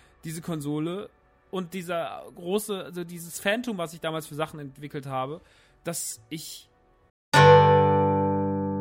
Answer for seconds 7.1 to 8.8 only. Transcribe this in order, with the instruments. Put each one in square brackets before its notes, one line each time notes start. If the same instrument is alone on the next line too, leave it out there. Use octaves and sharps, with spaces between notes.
[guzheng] G2 D3 D4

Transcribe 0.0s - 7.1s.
diese Konsole und dieser große, also dieses Phantom, was ich damals für Sachen entwickelt habe, dass ich